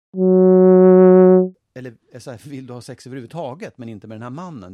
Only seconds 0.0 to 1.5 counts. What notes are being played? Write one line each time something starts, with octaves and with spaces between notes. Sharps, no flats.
F#3